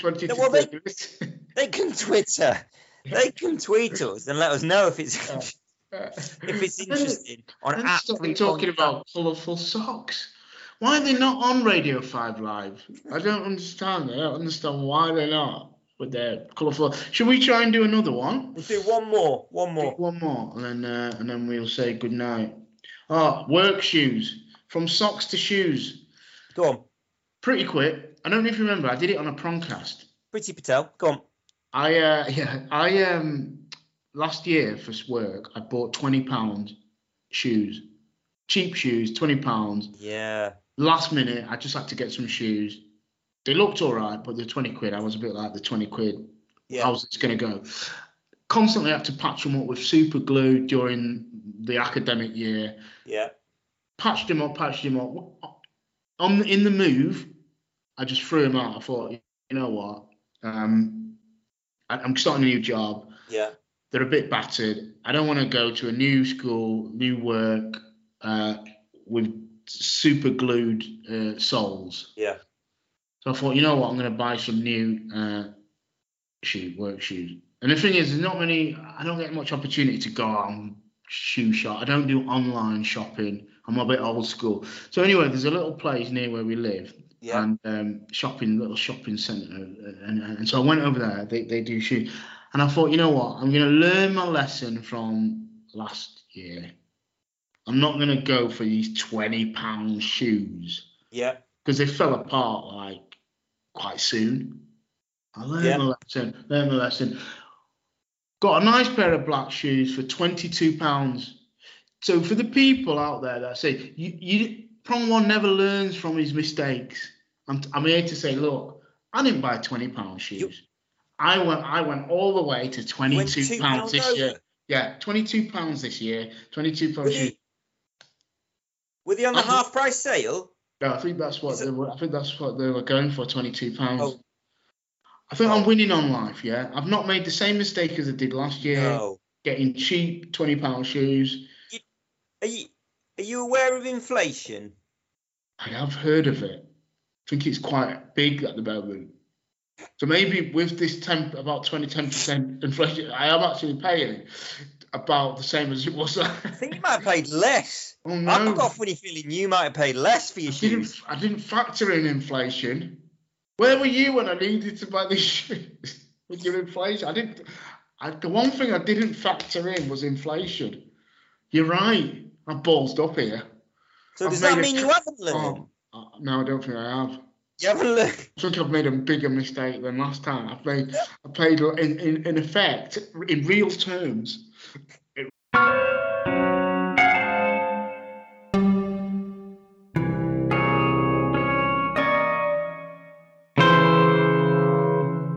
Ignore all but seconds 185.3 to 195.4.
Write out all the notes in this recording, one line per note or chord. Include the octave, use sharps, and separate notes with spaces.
B3 C#6 F6
C5 C#5 E5
F#3 C#4
G#4 F5 F#5
G#3 C5 F5 A5
G3
C2 E3
A#2 G#4 C#5
C#4 C#5
A#3 C#4 D5 D#5 C#6
C#3 E3 C5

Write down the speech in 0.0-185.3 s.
20 Well, they- They can Twitter. They can tweet us and let us know if it's Yeah. if it's interesting on And stop talking about colourful socks. Why are they not on Radio 5 Live? I don't understand. I don't understand why they're not with their colourful. Should we try and do another one? We'll do one more. One more. One more, and then uh, and then we'll say good night. Oh, work shoes. From socks to shoes. Go on. Pretty quick. I don't know if you remember, I did it on a prongcast. Pretty Patel. Go on. I uh yeah, I um last year for work I bought twenty pound shoes. Cheap shoes, twenty pounds. Yeah. Last minute I just had to get some shoes. They looked alright, but they're twenty quid. I was a bit like the twenty quid. Yeah. How's this gonna go? Constantly have to patch them up with super glue during the academic year. Yeah. Patched him up, patched him up. On the, in the move, I just threw him out. I thought, you know what? Um, I, I'm starting a new job. Yeah. They're a bit battered. I don't want to go to a new school, new work uh, with super glued uh, soles. Yeah. So I thought, you know what? I'm going to buy some new uh, shoe work shoes. And the thing is, there's not many. I don't get much opportunity to go out and shoe shop. I don't do online shopping. I'm a bit old school. So anyway, there's a little place near where we live, Yeah. and um, shopping little shopping centre, and, and so I went over there. They they do shoes, and I thought, you know what? I'm going to learn my lesson from last year. I'm not going to go for these twenty pound shoes Yeah. because they fell apart like quite soon. I learned Yeah. my lesson. Learned my lesson. Got a nice pair of black shoes for twenty two pounds. So for the people out there that say you, you prong one never learns from his mistakes, I'm, I'm here to say, look, I didn't buy twenty pound shoes. I went I went all the way to twenty Went two pounds this over. year. Yeah, twenty two pounds this year. Twenty two pounds Were shoes. they, were they on the I'm- half price sale? No, I think that's what Is they were. I think that's what they were going for. Twenty two pounds. Oh. I think Oh. I'm winning on life. Yeah, I've not made the same mistake as I did last year. No. Getting cheap twenty pound shoes. Are you are you aware of inflation? I have heard of it. I think it's quite big at the moment. So maybe with this temp about 20 10 percent inflation, I am actually paying about the same as it was. I think you might have paid less. oh no! I've got a funny feeling you might have paid less for your I didn't. shoes. I didn't factor in inflation. Where were you when I needed to buy these shoes with your inflation? I didn't. I, the one thing I didn't factor in was inflation. You're right. I ballsed up here. So I've does that made a mean you haven't learned? Oh, uh, no, I don't think I have. You haven't learned. I think I've made a bigger mistake than last time. I played. I played in, in, in effect in real terms. In